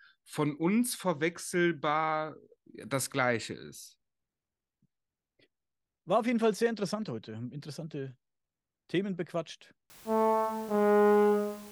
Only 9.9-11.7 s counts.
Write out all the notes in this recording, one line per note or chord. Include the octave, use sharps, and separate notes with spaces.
A3
G#3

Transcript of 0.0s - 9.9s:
von uns verwechselbar das Gleiche ist. War auf jeden Fall sehr interessant heute. Interessante Themen bequatscht,